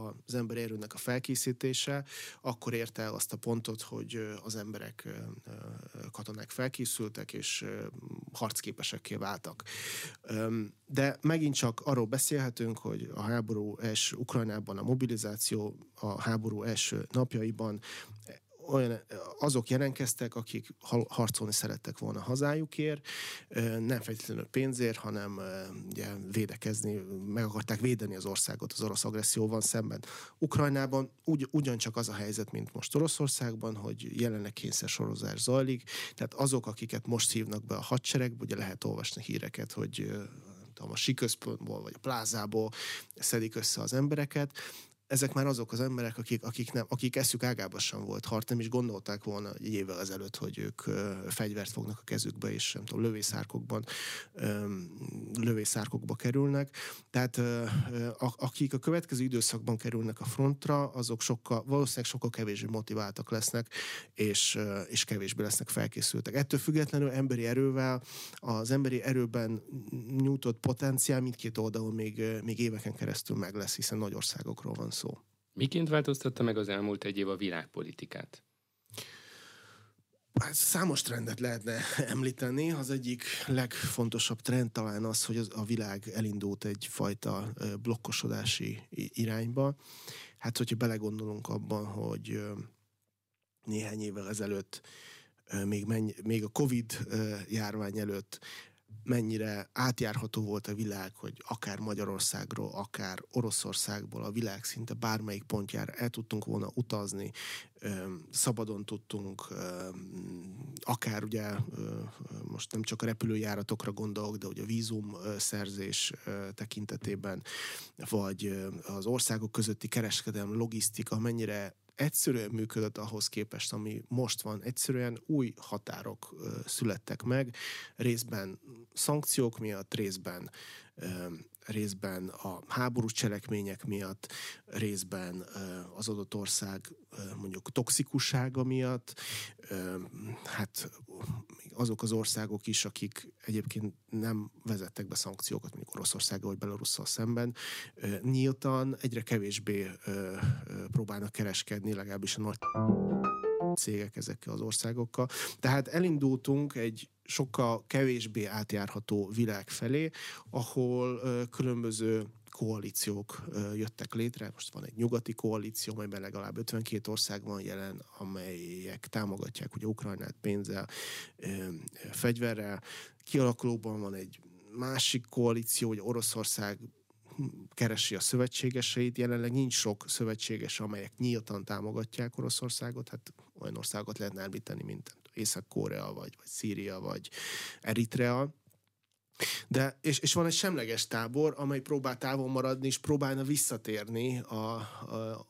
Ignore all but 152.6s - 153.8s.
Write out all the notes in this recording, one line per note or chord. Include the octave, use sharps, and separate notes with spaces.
D6
A2
D#1
C2
D#6
A4
F3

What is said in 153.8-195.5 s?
cégek ezekkel az országokkal. Tehát elindultunk egy sokkal kevésbé átjárható világ felé, ahol különböző koalíciók jöttek létre. Most van egy nyugati koalíció, amelyben legalább 52 ország van jelen, amelyek támogatják ugye Ukrajnát pénzzel, fegyverrel. Kialakulóban van egy másik koalíció, hogy Oroszország keresi a szövetségeseit. Jelenleg nincs sok szövetséges, amelyek nyíltan támogatják Oroszországot. Hát olyan országot lehetne elvíteni, mint Észak-Korea, vagy, vagy Szíria, vagy Eritrea de, és, és van egy semleges tábor, amely próbál távol maradni, és próbálna visszatérni a, a,